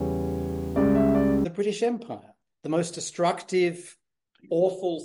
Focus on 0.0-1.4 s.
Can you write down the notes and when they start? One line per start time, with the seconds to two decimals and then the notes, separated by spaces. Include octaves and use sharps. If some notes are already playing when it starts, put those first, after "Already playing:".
Already playing: E2 C#3 E3 G3 C#5
0.76 C#2 C#3 G3 D5
0.95 E5
1.15 D5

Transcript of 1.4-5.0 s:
the British Empire, the most destructive, awful